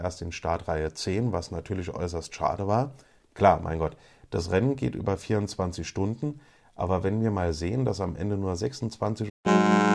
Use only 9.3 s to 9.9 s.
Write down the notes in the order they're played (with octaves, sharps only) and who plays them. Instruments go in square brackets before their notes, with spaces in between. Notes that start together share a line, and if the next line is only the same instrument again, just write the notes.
[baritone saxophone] G#2 [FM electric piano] F#3 G#3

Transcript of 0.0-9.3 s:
erst in Startreihe 10, was natürlich äußerst schade war. Klar, mein Gott, das Rennen geht über 24 Stunden, aber wenn wir mal sehen, dass am Ende nur 26